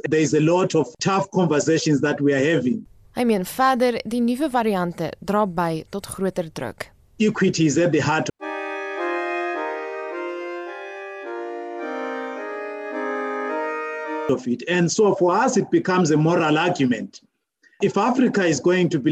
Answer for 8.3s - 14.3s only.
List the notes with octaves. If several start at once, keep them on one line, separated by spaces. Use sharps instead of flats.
D#4 G4 D5 G#5
F4 C5 D#5 G#5
D#4 G4 A#4 D#5
F4 C5 F5
G4 D5 G#5
D4 F4 A#4
C4 D#4 A#4 D5 G5
D4 G#4 D#5
C4 D#4 G#4 D5
D#4 A#4 D#5
D#4 A#4 D5